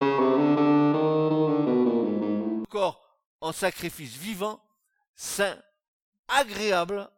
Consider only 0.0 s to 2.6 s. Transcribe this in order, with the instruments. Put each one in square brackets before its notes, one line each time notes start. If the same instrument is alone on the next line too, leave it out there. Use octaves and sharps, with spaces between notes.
[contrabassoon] C#3
C3
D3
D3
D#3
D#3
D3
B2
A#2
G#2
G#2
A2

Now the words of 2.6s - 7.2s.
corps en sacrifice vivant, saint, agréable